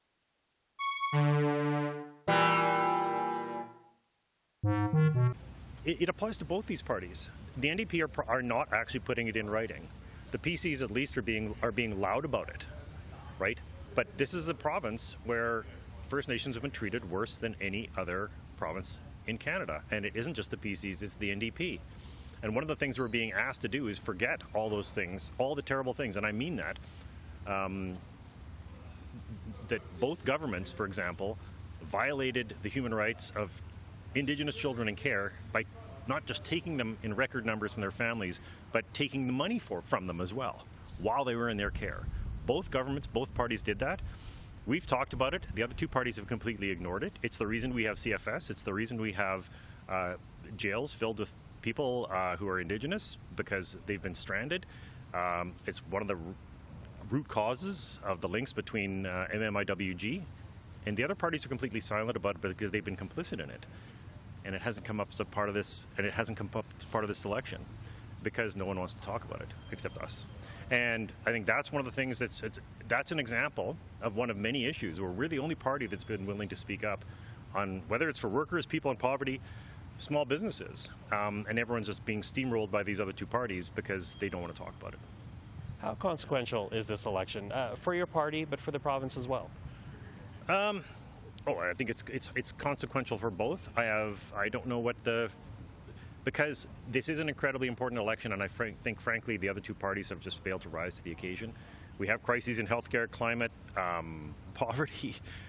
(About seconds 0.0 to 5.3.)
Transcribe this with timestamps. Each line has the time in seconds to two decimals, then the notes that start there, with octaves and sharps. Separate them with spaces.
0.79 C#6
1.12 D3
2.28 A#2 E3 G3
4.64 G#2
4.93 D#3
5.14 B2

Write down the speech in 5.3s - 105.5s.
it, it, applies to both these parties. The NDP are, are not actually putting it in writing. The PCs at least are being are being loud about it, right? But this is a province where First Nations have been treated worse than any other province in Canada, and it isn't just the PCs; it's the NDP. And one of the things we're being asked to do is forget all those things, all the terrible things, and I mean that. Um, that both governments, for example, violated the human rights of Indigenous children in care by not just taking them in record numbers from their families, but taking the money for, from them as well while they were in their care. Both governments, both parties did that. We've talked about it. The other two parties have completely ignored it. It's the reason we have CFS. It's the reason we have uh, jails filled with people uh, who are Indigenous because they've been stranded. Um, it's one of the root causes of the links between uh, MMIWG and the other parties are completely silent about it because they've been complicit in it and it hasn't come up as a part of this, and it hasn't come up as part of this election because no one wants to talk about it except us. And I think that's one of the things that's that's an example of one of many issues where we're the only party that's been willing to speak up on whether it's for workers, people in poverty, small businesses, um, and everyone's just being steamrolled by these other two parties because they don't want to talk about it. How consequential is this election uh, for your party, but for the province as well? Um, Oh, I think it's it's it's consequential for both. I have I don't know what the because this is an incredibly important election, and I fr- think, frankly, the other two parties have just failed to rise to the occasion. We have crises in healthcare, climate, um, poverty,